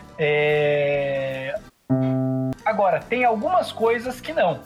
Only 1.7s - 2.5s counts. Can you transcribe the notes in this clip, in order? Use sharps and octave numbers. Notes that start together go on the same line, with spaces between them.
C3